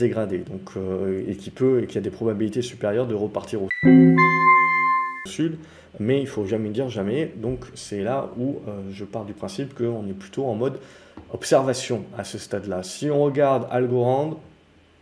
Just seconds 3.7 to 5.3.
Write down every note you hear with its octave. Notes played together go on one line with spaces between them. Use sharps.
B6
E3 C4 F#4
C6 A6
C6